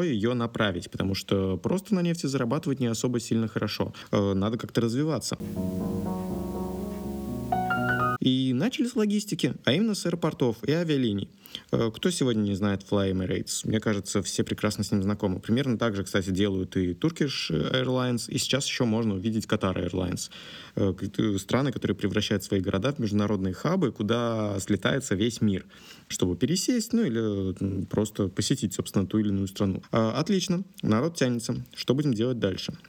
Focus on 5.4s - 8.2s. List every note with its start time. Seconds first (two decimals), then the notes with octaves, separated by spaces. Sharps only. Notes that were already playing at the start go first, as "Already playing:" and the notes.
Already playing: G#1 F2
5.56 F#2
5.80 G#1
6.06 F#3
6.30 C#2
6.55 F#3
6.79 G#3
7.04 C#2
7.27 B2
7.52 F#3 F#5
7.70 F6
7.77 B2
7.89 F#6
7.99 D#6